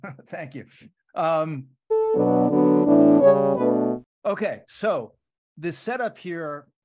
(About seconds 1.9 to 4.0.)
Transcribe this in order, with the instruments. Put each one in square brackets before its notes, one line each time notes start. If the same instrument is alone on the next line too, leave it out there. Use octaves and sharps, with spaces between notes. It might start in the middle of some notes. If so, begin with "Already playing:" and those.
Already playing: [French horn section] A4
B2 F#3 B3 D4
D3 F#3 B3 D4
A2 E3 B3 D4
C#3 G3 C#4 C#5
B2 A3 D4 B4